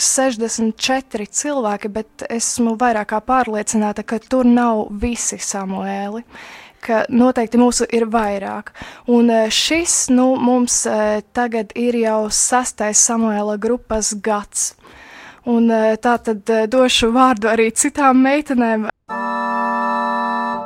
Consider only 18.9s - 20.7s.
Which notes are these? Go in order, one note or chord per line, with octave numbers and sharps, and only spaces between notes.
G3 A#3 A5 E6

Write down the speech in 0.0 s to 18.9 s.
64 cilvēki, bet esmu vairāk kā pārliecināta, ka tur nav visi Samuēli. Ka noteikti mūsu ir vairāk. Un uh, šis nu, mums uh, tagad ir jau sastais Samuēla grupas gads. Un tā tad došu vārdu arī citām meitenēm.